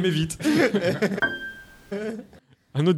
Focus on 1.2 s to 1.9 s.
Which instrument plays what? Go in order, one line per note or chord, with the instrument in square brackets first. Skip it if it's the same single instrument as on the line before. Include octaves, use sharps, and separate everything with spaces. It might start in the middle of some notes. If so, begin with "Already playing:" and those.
[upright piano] G6